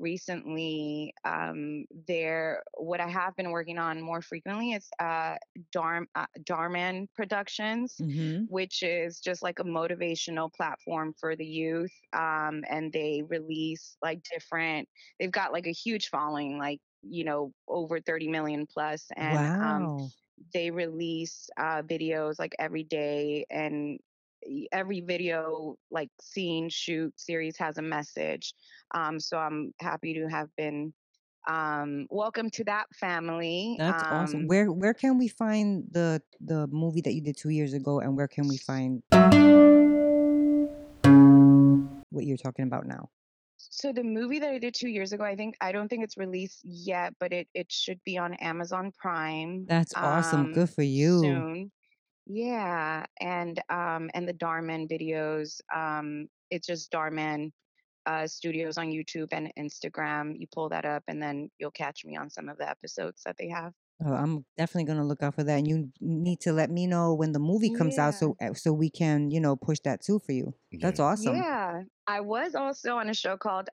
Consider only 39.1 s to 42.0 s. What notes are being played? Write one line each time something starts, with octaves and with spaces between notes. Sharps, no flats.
F#3 E5
D4
C#3